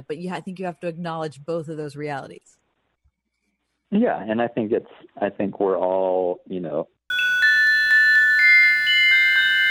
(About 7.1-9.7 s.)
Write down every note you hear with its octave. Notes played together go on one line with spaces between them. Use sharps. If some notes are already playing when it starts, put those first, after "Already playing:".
Already playing: F#6
E7
A6
A6
A6
A6
C7
A6
F#7
G6
G6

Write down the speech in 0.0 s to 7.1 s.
it. But yeah, I think you have to acknowledge both of those realities. Yeah, and I think it's. I think we're all, you know,